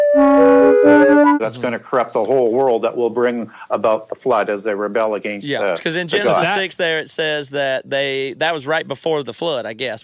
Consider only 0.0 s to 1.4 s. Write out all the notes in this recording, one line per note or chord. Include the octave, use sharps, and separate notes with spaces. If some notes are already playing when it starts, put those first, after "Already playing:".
Already playing: D5
C#4
B4
G#4
D4 D5
C#5
D4
D5
B5